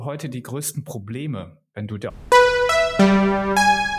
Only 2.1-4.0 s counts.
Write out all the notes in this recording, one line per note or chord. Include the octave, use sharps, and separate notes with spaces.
B4
E5
G3
G#5